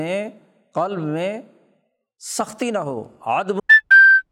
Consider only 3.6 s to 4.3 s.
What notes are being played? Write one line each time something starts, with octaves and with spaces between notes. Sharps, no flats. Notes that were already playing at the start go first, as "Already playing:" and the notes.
A6
G6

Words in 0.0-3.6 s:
میں، قلب میں سختی نہ ہو آدم